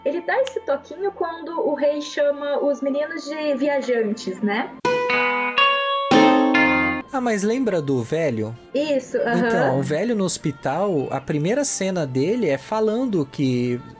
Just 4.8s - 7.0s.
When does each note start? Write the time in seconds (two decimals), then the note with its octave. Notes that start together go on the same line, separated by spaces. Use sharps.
4.85 B4
5.10 G#3 B3
5.58 C#5
6.11 C4 D#4 A4
6.55 F2 D#3 F4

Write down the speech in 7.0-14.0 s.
Ah, mas lembra do velho? Isso, uh -huh. Então, o velho no hospital, a primeira cena dele é falando que